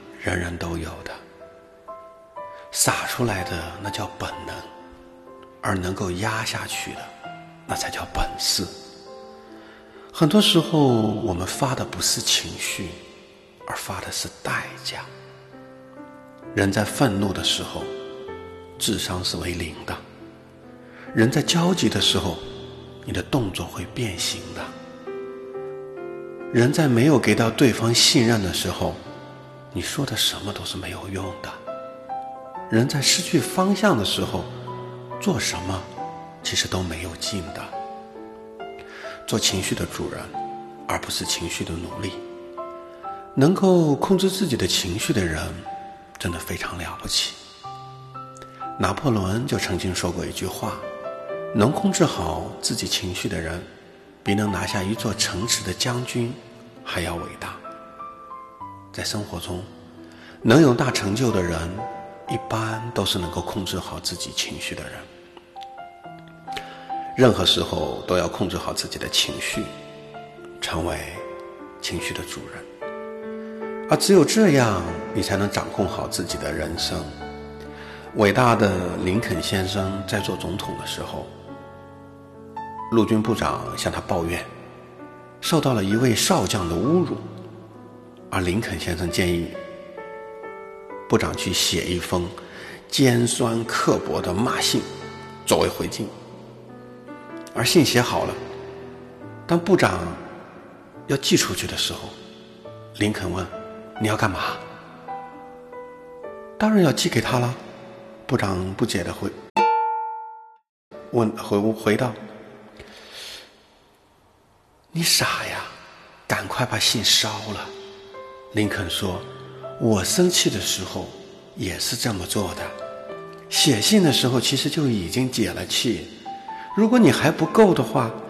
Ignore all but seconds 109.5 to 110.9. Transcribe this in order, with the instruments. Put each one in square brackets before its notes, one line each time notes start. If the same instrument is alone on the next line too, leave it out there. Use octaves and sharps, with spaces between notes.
[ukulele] A#4 A5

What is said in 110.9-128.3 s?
问回回道。你傻呀！赶快把信烧了。林肯说：“我生气的时候也是这么做的。写信的时候其实就已经解了气。如果你还不够的话，